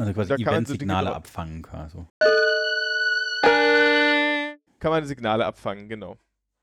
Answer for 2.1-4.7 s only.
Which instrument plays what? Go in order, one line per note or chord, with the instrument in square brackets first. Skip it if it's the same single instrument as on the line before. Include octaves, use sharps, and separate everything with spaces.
[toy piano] A4 D#5 [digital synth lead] F#6
[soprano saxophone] D4 [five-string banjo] A#4 G#5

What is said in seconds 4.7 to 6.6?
kann man Signale abfangen, genau.